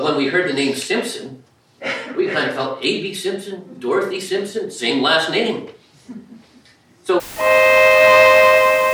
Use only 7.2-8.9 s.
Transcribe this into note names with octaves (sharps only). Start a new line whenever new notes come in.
C5 D#5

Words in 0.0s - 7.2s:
when we heard the name Simpson, we kind of felt A.B. Simpson, Dorothy Simpson, same last name. So